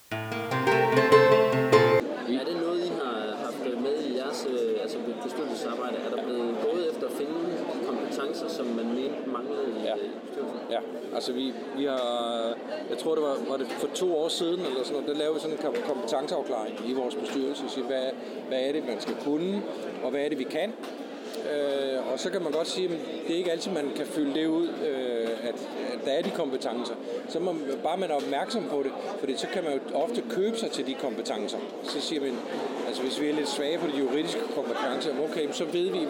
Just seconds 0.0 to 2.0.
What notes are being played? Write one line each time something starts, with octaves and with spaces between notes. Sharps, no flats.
A2
A#3
C3 C4
A3 G4 A#4
C3 A4 C5
A3 A4 C5
A3
C3
A#2 A4 C5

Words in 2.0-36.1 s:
Er det noget, I har haft med i jeres øh, altså bestyrelsesarbejde? Er der blevet gået efter at finde kompetencer, som man mente manglede i Ja. øh, bestyrelsen? Ja, altså vi, vi har, jeg tror det var, var det for to år siden, eller sådan noget, der lavede vi sådan en kom- kompetenceafklaring i vores bestyrelse, og sige, hvad, hvad er det, man skal kunne, og hvad er det, vi kan. Øh, og så kan man godt sige, at det er ikke altid, man kan fylde det ud, øh, at, at der er de kompetencer. Så må man, bare man er opmærksom på det, fordi så kan man jo ofte købe sig til de kompetencer. Så siger man, altså hvis vi er lidt svage på de juridiske kompetencer, okay, så ved vi, at